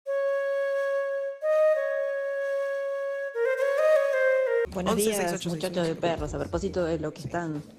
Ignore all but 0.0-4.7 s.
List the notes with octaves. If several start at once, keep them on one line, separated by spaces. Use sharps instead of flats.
C#5
D#5
C#5
A#4
C5
C5
C#5
D#5
C#5
C5
A#4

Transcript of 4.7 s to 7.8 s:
Buenos 11, días, 68, muchachos de perros. A propósito de lo que están